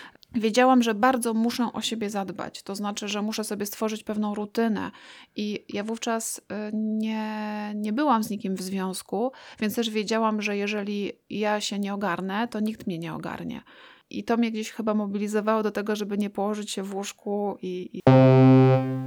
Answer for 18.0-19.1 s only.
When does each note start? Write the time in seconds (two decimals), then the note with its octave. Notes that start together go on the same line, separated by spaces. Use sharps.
18.07 C3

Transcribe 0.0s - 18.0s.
wiedziałam, że bardzo muszę o siebie zadbać. To znaczy, że muszę sobie stworzyć pewną rutynę. I ja wówczas y, nie, nie byłam z nikim w związku, więc też wiedziałam, że jeżeli ja się nie ogarnę, to nikt mnie nie ogarnie. I to mnie gdzieś chyba mobilizowało do tego, żeby nie położyć się w łóżku i,